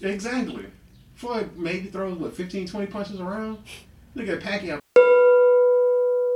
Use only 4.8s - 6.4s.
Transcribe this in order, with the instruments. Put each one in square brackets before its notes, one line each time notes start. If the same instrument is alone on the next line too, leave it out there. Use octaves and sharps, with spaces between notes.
[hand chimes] B4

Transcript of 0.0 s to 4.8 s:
Exactly. Floyd maybe throws, what, 15, 20 punches around? Look at Pacquiao.